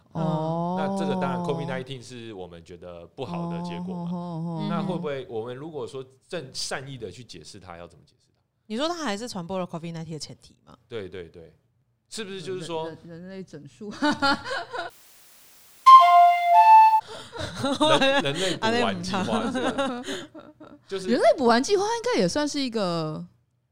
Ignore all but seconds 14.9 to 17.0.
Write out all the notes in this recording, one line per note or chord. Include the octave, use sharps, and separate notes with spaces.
C6
F5
A5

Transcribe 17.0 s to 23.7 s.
人 人类补完计划，就是人类补完计划应该也算是一个，